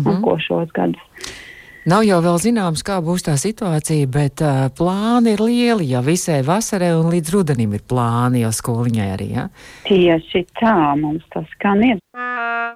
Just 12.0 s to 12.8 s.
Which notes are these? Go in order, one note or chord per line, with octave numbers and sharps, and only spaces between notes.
B3
A#3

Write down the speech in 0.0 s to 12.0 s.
nākošos gadus. Nav jau vēl zināms, kā būs tā situācija, bet uh, plāni ir lieli. Ja visai vasarai un līdz rudenim ir plāni jau skoliņai arī. Ja? Tieši tā mums tas skan ir.